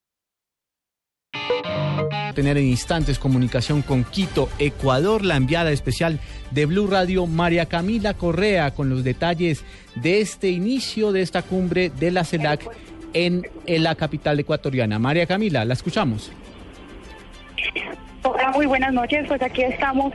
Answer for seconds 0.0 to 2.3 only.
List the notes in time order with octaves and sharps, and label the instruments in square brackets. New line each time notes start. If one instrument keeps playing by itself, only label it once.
[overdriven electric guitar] D4 G#4
[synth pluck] B4
[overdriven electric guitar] G2 F3 [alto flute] D#5
[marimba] D3
[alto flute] A#4 [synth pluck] D#5 C6
[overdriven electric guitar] G#3 [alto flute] G#5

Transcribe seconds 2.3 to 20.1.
tener en instantes comunicación con Quito, Ecuador, la enviada especial de Blue Radio, María Camila Correa, con los detalles de este inicio de esta cumbre de la CELAC en, en la capital ecuatoriana. María Camila, la escuchamos. Hola, muy buenas noches. Pues aquí estamos